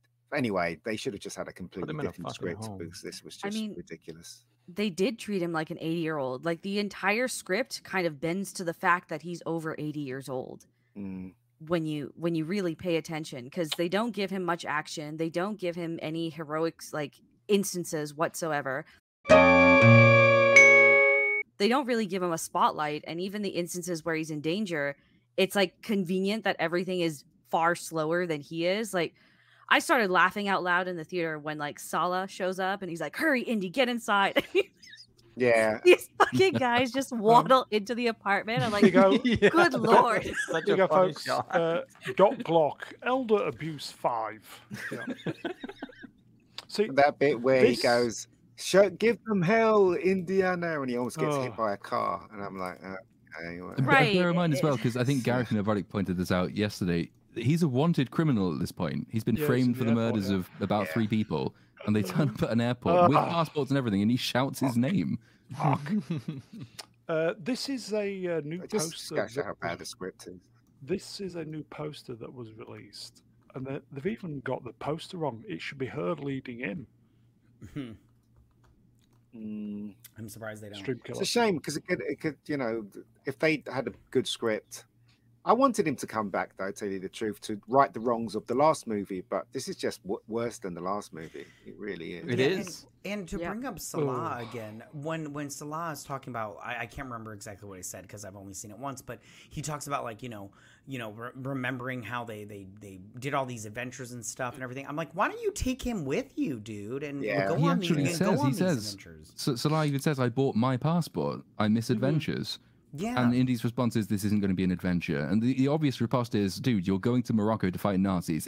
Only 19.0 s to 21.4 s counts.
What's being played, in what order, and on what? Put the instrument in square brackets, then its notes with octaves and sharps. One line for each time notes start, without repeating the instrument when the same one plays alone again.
[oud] F2 D#5 [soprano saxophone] C#5 [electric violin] D6 D7
[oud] A#2
[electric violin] G#4 [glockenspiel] C#7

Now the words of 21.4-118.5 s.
they don't really give him a spotlight and even the instances where he's in danger it's like convenient that everything is far slower than he is like i started laughing out loud in the theater when like Sallah shows up and he's like hurry indy get inside Yeah. These fucking guys just waddle into the apartment. I'm like, go, yeah. good lord. Such a go, folks. Uh, Doc Glock, Elder Abuse 5. Yeah. See, that bit where this... he goes, Show, give them hell, Indiana, and he almost gets oh. hit by a car. And I'm like, okay. Right. Bear in mind as well, because I think Gareth Novarik pointed this out yesterday. He's a wanted criminal at this point. He's been yes, framed for the, the murders yeah. of about yeah. three people and they turn up at an airport uh, with passports and everything, and he shouts his name. uh, this is a uh, new I poster. Just how bad the script is. This is a new poster that was released, and they've even got the poster wrong. It should be her leading in. Mm. I'm surprised they don't. It's a shame because it could, it could, you know, if they had a good script, I wanted him to come back, though, tell you the truth, to right the wrongs of the last movie. But this is just w- worse than the last movie. It really is. It yeah, is. And, and to yeah. bring up Sallah Ooh. again, when when Sallah is talking about, I, I can't remember exactly what he said because I've only seen it once, but he talks about like you know, you know, re- remembering how they they they did all these adventures and stuff and everything. I'm like, why don't you take him with you, dude? And yeah. go he on actually these, says he says so, Sallah even says, I bought my passport. I miss mm-hmm. adventures. Yeah. And Indy's response is, this isn't going to be an adventure. And the, the obvious riposte is, dude, you're going to Morocco to fight Nazis.